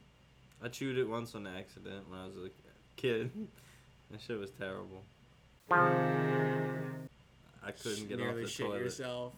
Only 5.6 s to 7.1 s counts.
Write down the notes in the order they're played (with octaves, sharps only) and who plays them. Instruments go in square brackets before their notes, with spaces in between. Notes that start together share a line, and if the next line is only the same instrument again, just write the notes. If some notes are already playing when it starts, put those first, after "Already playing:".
[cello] C3 D#3 [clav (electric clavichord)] F3 [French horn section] G#4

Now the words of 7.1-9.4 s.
I couldn't get off the shit toilet. yourself.